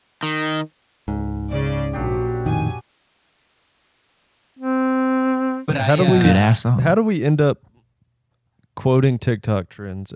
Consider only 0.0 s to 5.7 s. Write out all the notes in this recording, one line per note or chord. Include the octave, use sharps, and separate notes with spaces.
D#3
C#2 G#2
C#3 D5
A#1 F#3 D4 G4
F2 A2 D#3 G#5
C4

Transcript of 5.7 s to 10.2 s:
But how I, do we good ass song. how do we end up quoting TikTok trends